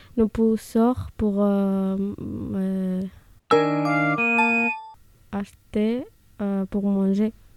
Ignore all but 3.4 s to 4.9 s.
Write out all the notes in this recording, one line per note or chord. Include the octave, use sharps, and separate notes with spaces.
D#3 D4 A#4 G#5 E6
F5 D6
A#3 D#7
A5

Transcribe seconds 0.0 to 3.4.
nous pouvons sortir pour euh, euh,